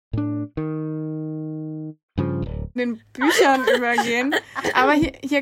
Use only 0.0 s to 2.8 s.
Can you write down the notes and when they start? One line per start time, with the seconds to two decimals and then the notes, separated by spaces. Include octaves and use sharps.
0.13 A2 D4
0.57 D#3
2.18 G2 C#3 F3
2.42 D1 A#1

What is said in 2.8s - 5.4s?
den Büchern übergehen. Aber hier, hier